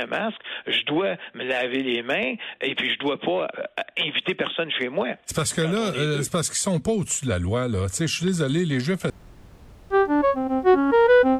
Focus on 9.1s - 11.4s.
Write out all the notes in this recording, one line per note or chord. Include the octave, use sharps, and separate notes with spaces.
G4
D4
C#5
C4
C4
F#4
C#4
A#4
B4
C4